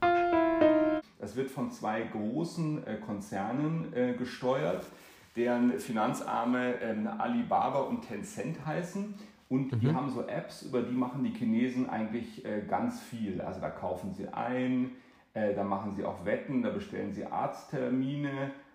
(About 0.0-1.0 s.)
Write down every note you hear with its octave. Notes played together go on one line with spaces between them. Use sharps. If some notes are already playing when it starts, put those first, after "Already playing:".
F4
E4
D#4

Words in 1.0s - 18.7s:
Das wird von zwei großen äh, Konzernen gesteuert, deren Finanzarme ähm, Alibaba und Tencent heißen. Und mhm. die haben so Apps, über die machen die Chinesen eigentlich ganz viel. Also da kaufen sie ein, da machen sie auch Wetten, da bestellen sie Arzttermine